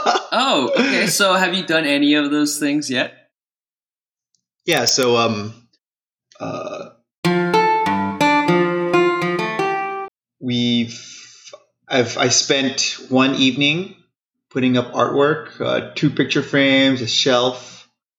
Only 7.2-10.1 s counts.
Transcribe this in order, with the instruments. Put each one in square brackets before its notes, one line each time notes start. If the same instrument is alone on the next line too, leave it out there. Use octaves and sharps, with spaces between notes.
[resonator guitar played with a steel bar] F3
A4
G2
D4
F3
F4
F3
A3
G4